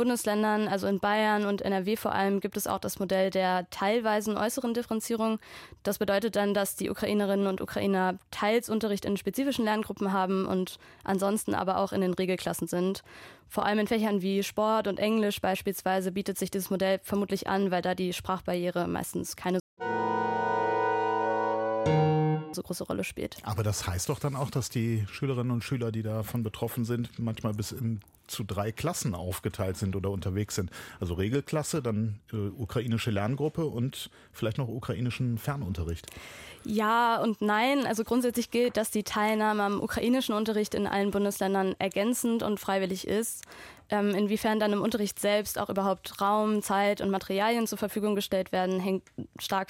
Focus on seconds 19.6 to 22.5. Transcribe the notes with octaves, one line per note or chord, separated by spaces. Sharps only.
E2 A2 F3 A#4 B4 F#5
C#5
D#3